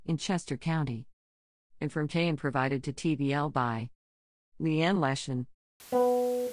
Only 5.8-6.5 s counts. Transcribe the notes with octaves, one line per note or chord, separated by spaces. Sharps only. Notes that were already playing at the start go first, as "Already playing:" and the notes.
B3